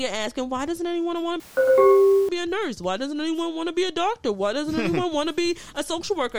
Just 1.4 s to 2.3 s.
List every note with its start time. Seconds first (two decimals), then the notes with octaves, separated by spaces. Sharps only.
1.57 C5
1.67 C5
1.78 G4